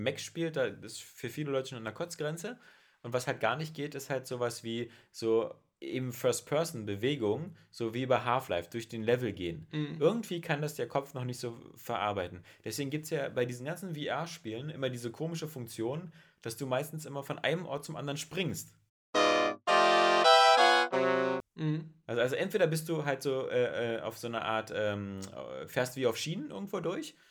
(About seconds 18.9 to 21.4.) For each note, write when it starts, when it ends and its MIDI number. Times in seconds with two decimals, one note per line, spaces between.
19.15 19.49 44
19.15 19.49 47
19.15 19.49 59
19.15 19.49 65
19.15 19.49 74
19.15 19.49 75
19.68 20.21 53
19.68 20.21 57
19.68 20.21 65
19.68 20.21 67
19.68 20.21 74
19.68 20.21 75
20.24 20.56 71
20.24 20.56 76
20.24 20.56 79
20.57 20.82 59
20.57 20.82 65
20.57 20.82 73
20.57 20.82 77
20.57 20.82 78
20.57 20.82 80
20.92 21.36 48
20.92 21.36 54